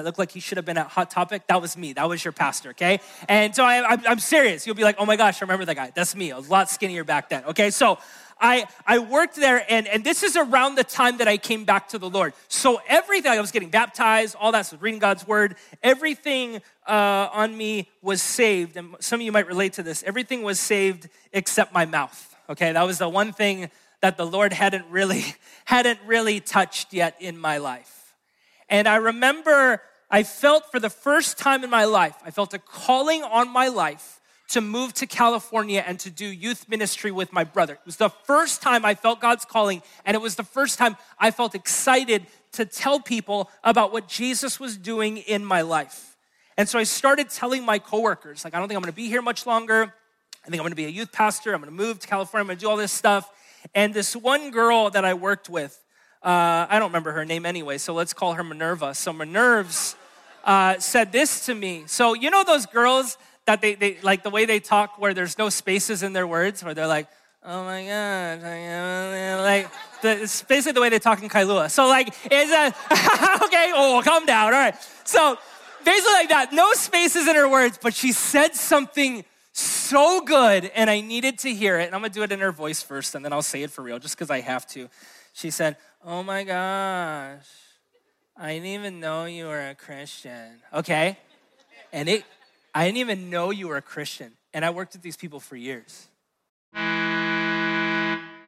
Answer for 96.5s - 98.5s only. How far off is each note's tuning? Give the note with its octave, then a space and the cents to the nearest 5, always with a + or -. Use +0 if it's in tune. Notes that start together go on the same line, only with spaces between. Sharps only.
E3 +0 G#3 +30 E4 +10